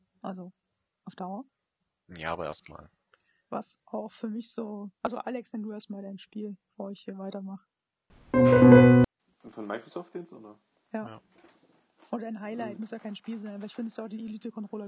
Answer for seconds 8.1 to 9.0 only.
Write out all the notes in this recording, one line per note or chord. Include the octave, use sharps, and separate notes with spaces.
B2 C5
B4
B2
B4